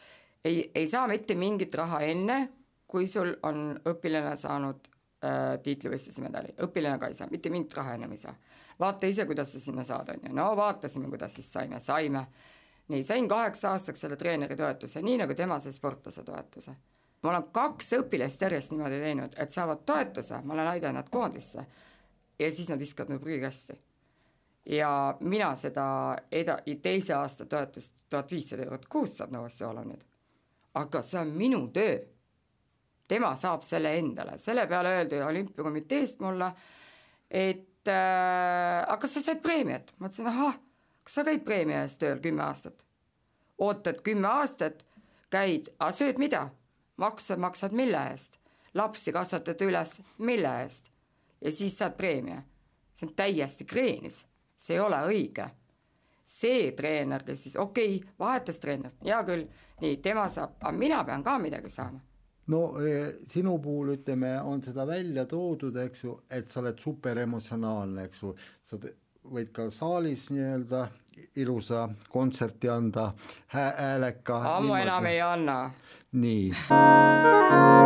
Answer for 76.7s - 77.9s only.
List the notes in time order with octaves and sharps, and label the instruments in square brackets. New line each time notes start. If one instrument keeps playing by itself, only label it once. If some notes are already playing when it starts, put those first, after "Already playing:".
Already playing: [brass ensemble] C#3 F3 A#3 [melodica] D#4
[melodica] A#4
G#4
F#4
[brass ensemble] C#3 F3 A#3 [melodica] F4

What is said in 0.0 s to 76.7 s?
ei, ei saa mitte mingit raha enne, kui sul on õpilane saanud äh, tiitlivõistluse medali, õpilane ka ei saa, mitte mingit raha enam ei saa. vaata ise, kuidas sa sinna saad, on ju, no vaatasime, kuidas siis saime, saime. nii, sain kaheks aastaks selle treeneri toetuse, nii nagu tema sai sportlase toetuse. ma olen kaks õpilast järjest niimoodi teinud, et saavad toetuse, ma olen aidanud nad koondisse ja siis nad viskavad mu prügikasti ja mina seda eda-, teise aasta toetust, tuhat viissada eurot kuus saab Novosjolov nüüd. aga see on minu töö tema saab selle endale, selle peale öeldi olümpiakomiteest mulle, et äh, aga kas sa said preemiat, ma ütlesin ahah, kas sa käid preemia eest tööl kümme aastat? ootad kümme aastat, käid, aga sööd mida? makse maksad mille eest? lapsi kasvatad üles mille eest? ja siis saad preemia. see on täiesti kreenis, see ei ole õige. see treener, kes siis okei okay,, vahetas treenerit, hea küll, nii, tema saab, aga mina pean ka midagi saama no e, sinu puhul ütleme, on seda välja toodud, eks ju, et sa oled superemotsionaalne, eks ju, sa võid ka saalis nii-öelda ilusa kontserti anda hää, hääleka. ammu enam ei anna. nii